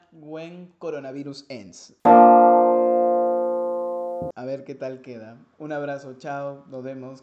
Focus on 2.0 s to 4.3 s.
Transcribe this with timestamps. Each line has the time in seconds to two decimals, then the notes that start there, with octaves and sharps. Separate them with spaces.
2.05 F3 A#3 D4 F4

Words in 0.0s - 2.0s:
when coronavirus ends.